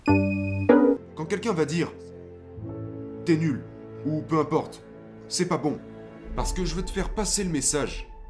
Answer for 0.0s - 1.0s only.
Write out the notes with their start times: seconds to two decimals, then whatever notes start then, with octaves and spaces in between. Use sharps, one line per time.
0.06 G2 D4 D#7
0.69 B3 C#4 D4 G#4 A#4 B4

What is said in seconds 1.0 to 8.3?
quand quelqu'un va dire t'es nul ou peu importe, c'est pas bon parce que je veux te faire passer le message.